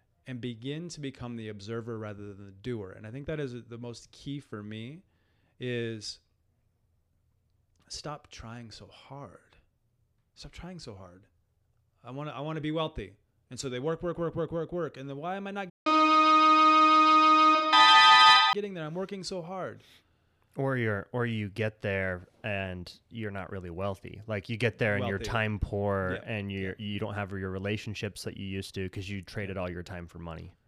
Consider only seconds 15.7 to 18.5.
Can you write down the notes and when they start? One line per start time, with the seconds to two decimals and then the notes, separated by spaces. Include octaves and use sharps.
15.86 D#4
17.73 G5 A5 B5 D#6